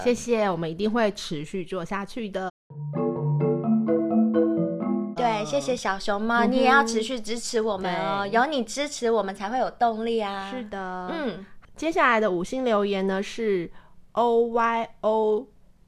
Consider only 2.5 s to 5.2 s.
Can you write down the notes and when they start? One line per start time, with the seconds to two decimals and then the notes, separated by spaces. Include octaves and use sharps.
2.70 D3
2.93 F3 B3 F4 A4
3.16 D3
3.40 F3 B3 F4 A4
3.64 A3
3.87 E4 B4 E5
4.11 A3
4.34 E4 B4 E5
4.57 F3
4.80 G#3 B3 F4